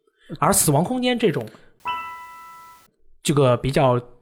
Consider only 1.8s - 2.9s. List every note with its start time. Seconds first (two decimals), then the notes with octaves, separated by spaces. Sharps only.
1.85 B5 E6 E7 F#7